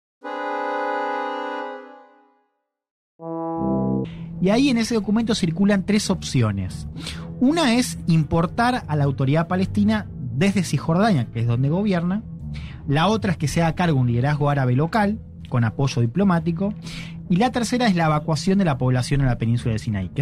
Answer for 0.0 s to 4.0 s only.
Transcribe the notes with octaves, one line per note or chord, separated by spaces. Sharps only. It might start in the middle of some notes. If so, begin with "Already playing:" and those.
C4 D4 G#4 B4
E3
C2